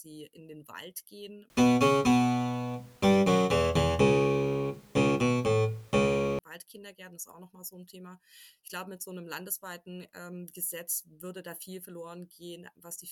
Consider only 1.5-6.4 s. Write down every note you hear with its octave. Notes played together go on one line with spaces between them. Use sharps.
B2 B3
C#3 C#4
B2 B3
G2 G3
F#2 F#3
E2 E3
E2 E3
C#2 C#3
C#2 C#3
B2
A2
C#2 C#3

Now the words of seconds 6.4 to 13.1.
Waldkindergärten ist auch nochmal so ein Thema. Ich glaube, mit so einem landesweiten ähm, Gesetz würde da viel verloren gehen, was die